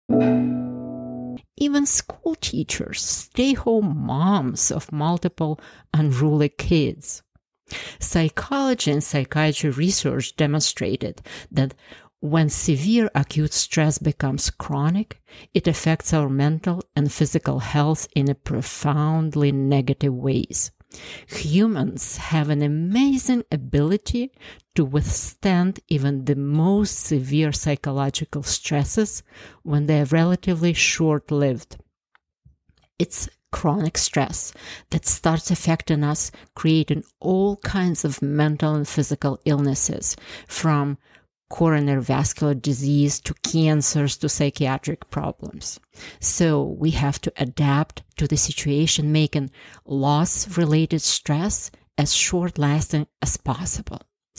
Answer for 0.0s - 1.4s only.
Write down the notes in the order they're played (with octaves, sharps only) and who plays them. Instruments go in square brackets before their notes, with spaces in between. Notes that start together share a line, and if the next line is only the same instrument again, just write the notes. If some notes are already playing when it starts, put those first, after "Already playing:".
[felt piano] B2 B3 D4 A4 E5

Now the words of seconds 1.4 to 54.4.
even school teachers, stay home moms of multiple unruly kids. Psychology and psychiatry research demonstrated that when severe acute stress becomes chronic, it affects our mental and physical health in a profoundly negative ways. Humans have an amazing ability to withstand even the most severe psychological stresses when they are relatively short lived. It's chronic stress that starts affecting us, creating all kinds of mental and physical illnesses from coronary vascular disease to cancers to psychiatric problems. So we have to adapt to the situation, making loss related stress as short lasting as possible.